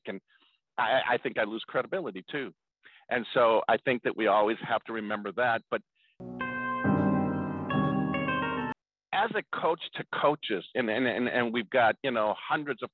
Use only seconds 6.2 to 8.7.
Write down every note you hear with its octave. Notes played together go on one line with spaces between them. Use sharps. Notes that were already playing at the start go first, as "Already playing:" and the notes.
Already playing: B1 B2 F#3
C5
G1 F#2 D#3 G3 C4
E2 C3 D#3 G3 C#5
C#5
C5
A#4
B2 A4